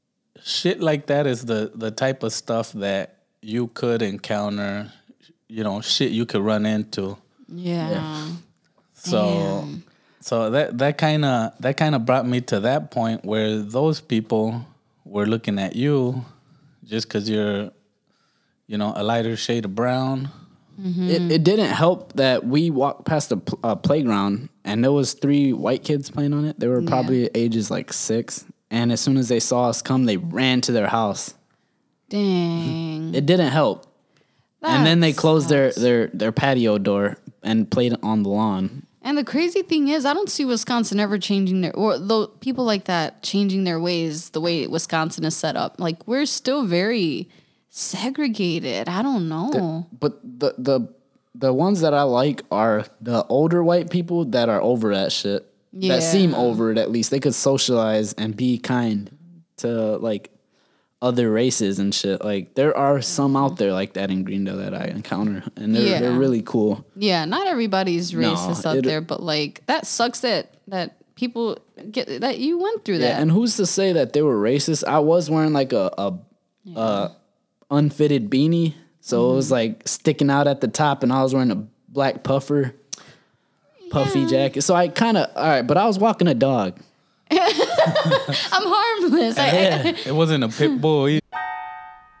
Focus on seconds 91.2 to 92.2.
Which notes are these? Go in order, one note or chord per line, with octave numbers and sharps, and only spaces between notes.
F#5 A5 A#5 D#6 G6 A#6